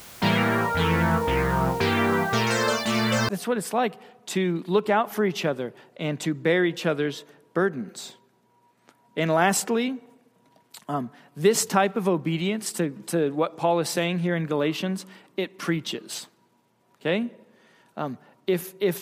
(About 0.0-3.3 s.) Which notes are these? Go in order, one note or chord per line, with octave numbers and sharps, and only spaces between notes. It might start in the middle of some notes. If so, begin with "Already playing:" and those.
A2 E3 G3 A#3 A#4
F2 E3 A3
C2 C3 F3
G2 E3 A#3 G4
A#2 A3 A#4
A#4
C5
D5
A#2 A3 D5
C5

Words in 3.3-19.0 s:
that's what it's like to look out for each other and to bear each other's burdens. And lastly, um, this type of obedience to, to what Paul is saying here in Galatians, it preaches. Okay? Um, if, if